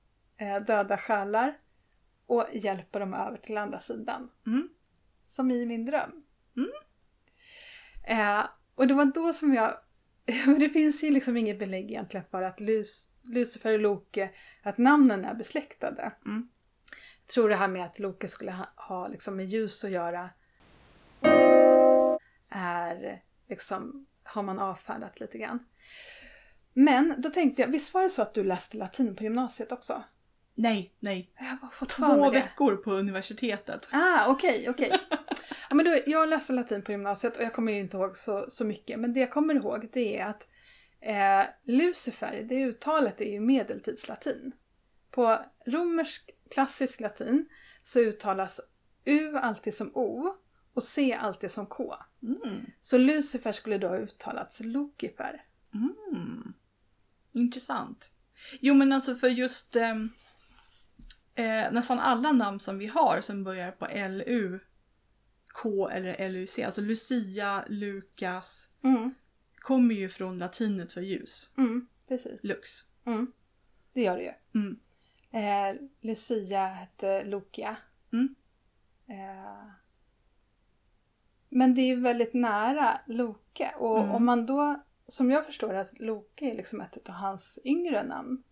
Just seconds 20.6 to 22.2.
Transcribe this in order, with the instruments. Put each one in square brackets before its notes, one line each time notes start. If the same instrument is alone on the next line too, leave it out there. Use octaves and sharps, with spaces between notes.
[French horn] C4 [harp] D#4 [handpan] F4 D5 D#5